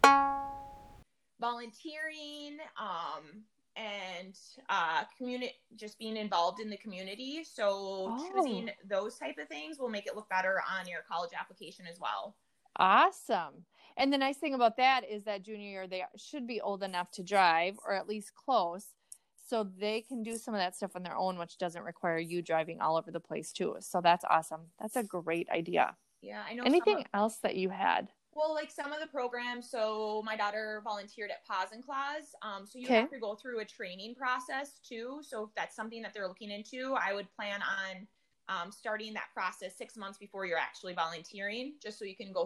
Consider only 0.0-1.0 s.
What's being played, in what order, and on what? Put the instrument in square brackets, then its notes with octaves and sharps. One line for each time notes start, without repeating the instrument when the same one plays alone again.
[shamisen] C#4